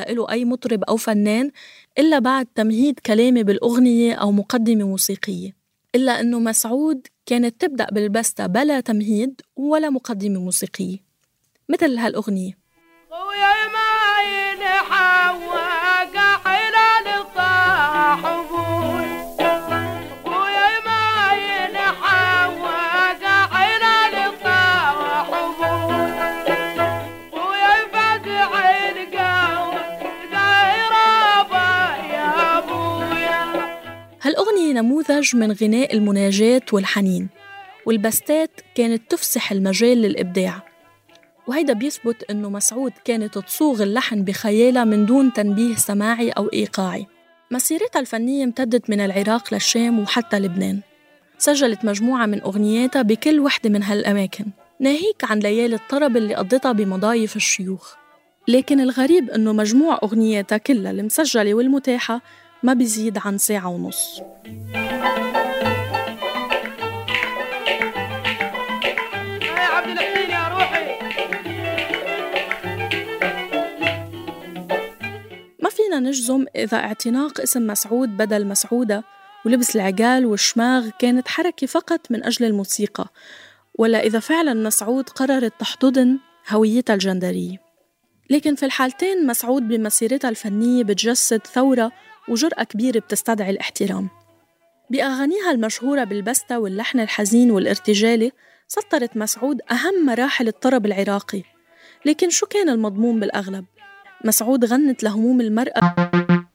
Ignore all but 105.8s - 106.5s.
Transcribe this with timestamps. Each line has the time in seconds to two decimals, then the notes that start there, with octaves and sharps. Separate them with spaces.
105.82 F3
105.97 F3
106.13 F3
106.29 F3